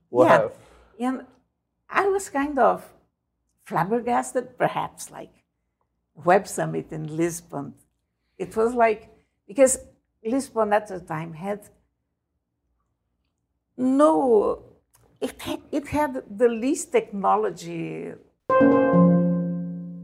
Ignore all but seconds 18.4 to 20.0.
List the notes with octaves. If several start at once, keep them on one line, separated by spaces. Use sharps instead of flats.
C5
A#3 C#4
C5
F3